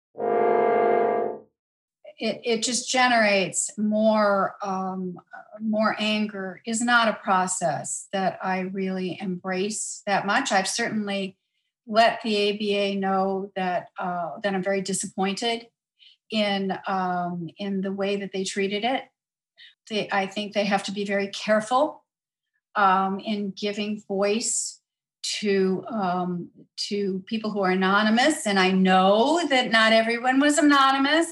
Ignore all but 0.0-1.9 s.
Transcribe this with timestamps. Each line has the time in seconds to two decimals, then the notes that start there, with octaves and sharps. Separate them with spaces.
0.17 G#1 D2 A2 D3 A#3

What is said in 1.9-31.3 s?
it, it just generates more um, more anger. Is not a process that I really embrace that much. I've certainly let the ABA know that uh, that I'm very disappointed in um, in the way that they treated it. They, I think they have to be very careful um, in giving voice to um, to people who are anonymous. And I know that not everyone was anonymous.